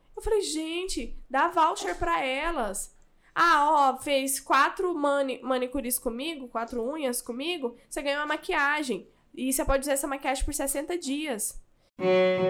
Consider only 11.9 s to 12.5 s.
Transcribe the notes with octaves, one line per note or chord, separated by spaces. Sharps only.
F#3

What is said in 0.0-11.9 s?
Eu falei, gente, dá voucher pra elas. Ah, ó, fez quatro mani manicures comigo, quatro unhas comigo, você ganha uma maquiagem. E você pode usar essa maquiagem por 60 dias.